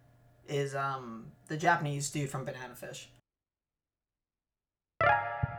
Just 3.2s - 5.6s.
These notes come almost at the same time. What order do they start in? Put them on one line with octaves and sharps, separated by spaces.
E5 D5 F5 G#5 A#5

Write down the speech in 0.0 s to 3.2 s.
is um the Japanese dude from Banana Fish.